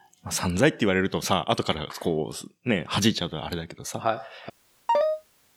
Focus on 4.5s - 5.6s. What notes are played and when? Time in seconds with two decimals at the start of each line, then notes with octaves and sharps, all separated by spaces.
4.89 A#5
4.95 D5
5.01 D#5